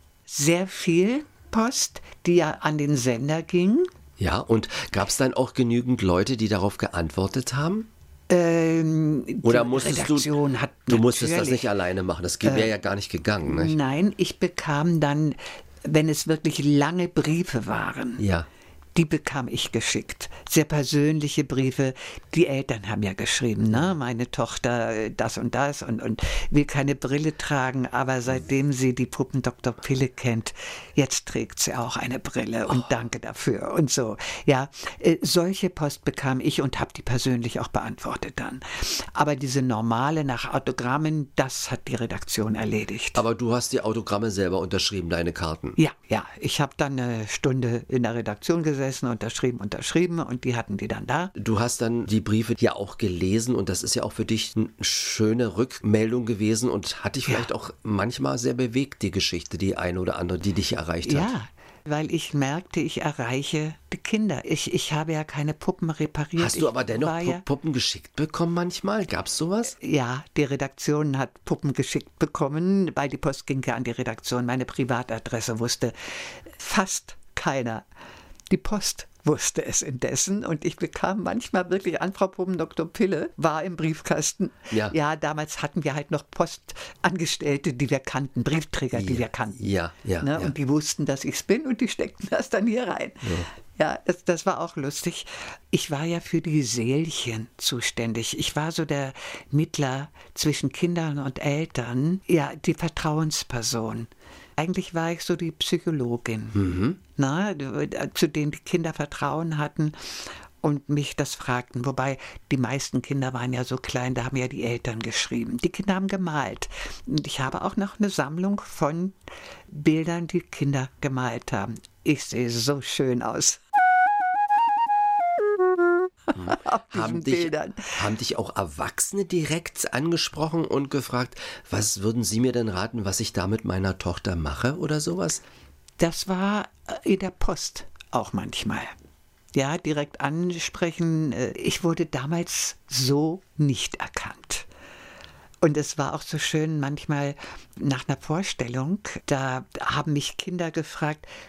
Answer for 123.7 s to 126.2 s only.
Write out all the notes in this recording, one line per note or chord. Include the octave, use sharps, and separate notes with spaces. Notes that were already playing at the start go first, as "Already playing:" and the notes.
G#5
F#5
G#5
F#5
G#5
G#5
A#5
G#5
A#5
G#5
F5
G#4
F#4
F4
F#4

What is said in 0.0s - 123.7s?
Sehr viel Post, die ja an den Sender ging. Ja, und gab es dann auch genügend Leute, die darauf geantwortet haben? Ähm, Oder die musstest Redaktion du, du musstest das nicht alleine machen, das wäre ja gar nicht gegangen, nicht? Nein, ich bekam dann, wenn es wirklich lange Briefe waren, Ja. Die bekam ich geschickt. Sehr persönliche Briefe. Die Eltern haben ja geschrieben, ne? Meine Tochter äh, das und das und, und will keine Brille tragen, aber seitdem sie die Puppendoktor Pille kennt, jetzt trägt sie auch eine Brille und danke dafür und so. Ja, äh, solche Post bekam ich und habe die persönlich auch beantwortet dann. Aber diese normale nach Autogrammen, das hat die Redaktion erledigt. Aber du hast die Autogramme selber unterschrieben, deine Karten. Ja, ja. Ich habe dann eine Stunde in der Redaktion gesessen, unterschrieben, unterschrieben und die hatten die dann da. Du hast dann die Briefe ja auch gelesen und das ist ja auch für dich eine schöne Rückmeldung gewesen und hat dich Ja. vielleicht auch manchmal sehr bewegt, die Geschichte, die eine oder andere, die dich erreicht hat. Ja, weil ich merkte, ich erreiche die Kinder. Ich, ich habe ja keine Puppen repariert. Hast du aber dennoch ja, Puppen geschickt bekommen manchmal? Gab's sowas? ja, die Redaktion hat Puppen geschickt bekommen, weil die Post ging ja an die Redaktion. Meine Privatadresse wusste fast keiner. Die Post wusste es indessen und ich bekam manchmal wirklich an, Frau Puppendoktor Pille war im Briefkasten. Ja. ja, damals hatten wir halt noch Postangestellte, die wir kannten, Briefträger, die Ja, wir kannten. ja, ja, ne? ja. Und die wussten, dass ich's bin und die steckten das dann hier rein. Ja, das, das war auch lustig. Ich war ja für die Seelchen zuständig. Ich war so der Mittler zwischen Kindern und Eltern, ja, die Vertrauensperson. Eigentlich war ich so die Psychologin, mhm. na, zu denen die Kinder Vertrauen hatten und mich das fragten. Wobei die meisten Kinder waren ja so klein, da haben ja die Eltern geschrieben. Die Kinder haben gemalt. Und ich habe auch noch eine Sammlung von Bildern, die Kinder gemalt haben. Ich sehe so schön aus.